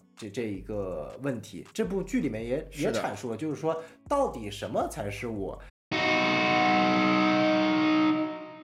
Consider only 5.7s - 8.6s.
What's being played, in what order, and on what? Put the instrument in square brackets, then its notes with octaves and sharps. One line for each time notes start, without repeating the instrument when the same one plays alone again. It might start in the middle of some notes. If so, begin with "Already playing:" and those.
[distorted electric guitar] D#4 F#4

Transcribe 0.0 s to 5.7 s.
这这一个问题，这部剧里面也也阐述了，就是说到底什么才是我？